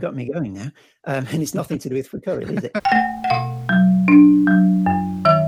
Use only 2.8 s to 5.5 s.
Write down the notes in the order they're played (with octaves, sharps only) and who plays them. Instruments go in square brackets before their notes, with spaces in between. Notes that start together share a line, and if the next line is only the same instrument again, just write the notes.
[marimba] G5
A3 F#5
F#5
B2 F5
F#3
D4
F#3
F#2
D#3 E5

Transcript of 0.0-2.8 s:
got me going now, um, and it's nothing to do with Foucault, is it?